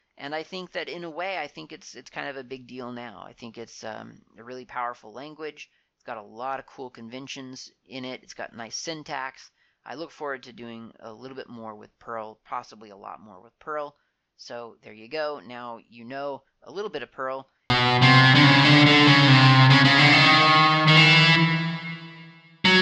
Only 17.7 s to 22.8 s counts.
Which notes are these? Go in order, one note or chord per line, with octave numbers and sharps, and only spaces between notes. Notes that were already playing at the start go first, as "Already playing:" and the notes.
Already playing: B2
C3
D3
C#3
D3
D3
C#3
C3
C#3
C#3
D3
D#3
D#3
E3
F#3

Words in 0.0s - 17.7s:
and I think that in a way, I think it's it's kind of a big deal now. I think it's um, a really powerful language. It's got a lot of cool conventions in it. It's got nice syntax. I look forward to doing a little bit more with Perl, possibly a lot more with Perl. So there you go. Now you know a little bit of Perl,